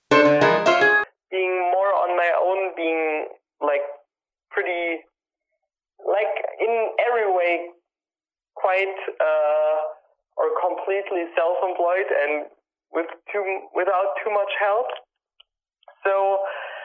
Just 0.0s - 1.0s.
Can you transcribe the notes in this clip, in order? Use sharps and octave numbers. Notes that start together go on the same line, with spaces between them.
D4 A4 C5
D3
E3 F3 G#3 E4 A#4
F4 C5 C#5 E5
G#4